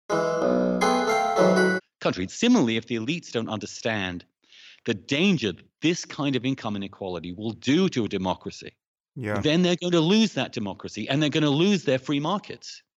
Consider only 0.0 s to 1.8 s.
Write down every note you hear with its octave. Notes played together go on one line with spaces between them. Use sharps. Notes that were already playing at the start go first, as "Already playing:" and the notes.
E3 G#3
B1
A3 B3 G#4 G5 G#5 C6
A3 F5 G5
G#2 E3 F#3 A3
F#4 B5